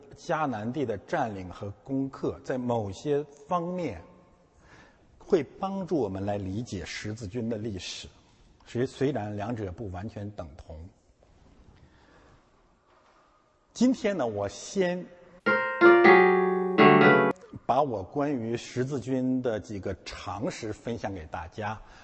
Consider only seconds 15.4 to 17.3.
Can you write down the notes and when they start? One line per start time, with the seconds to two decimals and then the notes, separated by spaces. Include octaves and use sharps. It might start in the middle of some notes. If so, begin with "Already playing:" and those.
15.46 A#4 C5
15.81 F4 A#4 D5
16.04 F#3 G4 G#4
16.78 D3 F#3 G3 A3
17.01 C#3 B4